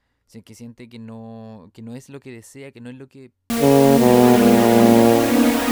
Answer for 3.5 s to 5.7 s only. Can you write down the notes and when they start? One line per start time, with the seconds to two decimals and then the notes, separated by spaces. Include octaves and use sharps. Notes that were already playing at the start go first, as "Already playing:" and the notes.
Already playing: A#3
3.61 C#3
4.00 B2 G#3 B3
4.38 A#2
4.78 A#3 C#4
5.17 B3 D#4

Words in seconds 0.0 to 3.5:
si es que siente que no, que no es lo que desea, que no es lo que